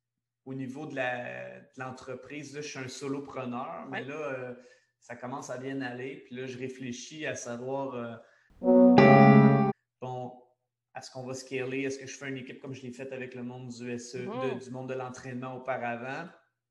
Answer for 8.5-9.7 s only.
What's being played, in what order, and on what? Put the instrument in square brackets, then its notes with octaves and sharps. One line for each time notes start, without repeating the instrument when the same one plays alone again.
[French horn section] F#3 B3
[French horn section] C#3 [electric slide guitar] G#3 A3 [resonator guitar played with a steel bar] G4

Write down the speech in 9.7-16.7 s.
bon, est-ce qu'on va scaler? Est-ce que je fais une équipe comme je l'ai fait avec le monde du SE, mm. du monde de l'entraînement auparavant?